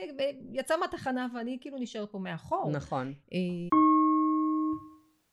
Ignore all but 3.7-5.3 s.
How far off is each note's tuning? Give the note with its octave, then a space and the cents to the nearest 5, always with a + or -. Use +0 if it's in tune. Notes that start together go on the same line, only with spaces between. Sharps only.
D#4 +0 C#6 -35